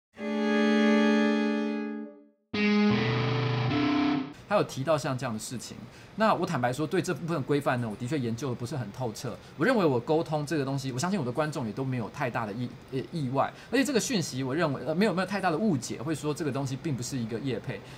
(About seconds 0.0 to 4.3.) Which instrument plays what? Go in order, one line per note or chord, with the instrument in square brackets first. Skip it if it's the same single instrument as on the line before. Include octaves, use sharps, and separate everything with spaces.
[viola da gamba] A3 D4 G#4
[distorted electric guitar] G#3
B2 A3
D3 C4